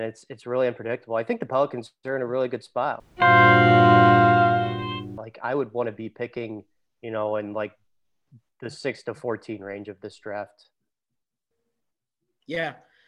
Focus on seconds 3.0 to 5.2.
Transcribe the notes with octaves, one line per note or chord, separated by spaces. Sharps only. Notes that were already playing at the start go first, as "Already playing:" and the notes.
G2 A#2 F#4 C5 F5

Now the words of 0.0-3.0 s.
It's it's really unpredictable. I think the Pelicans are in a really good spot.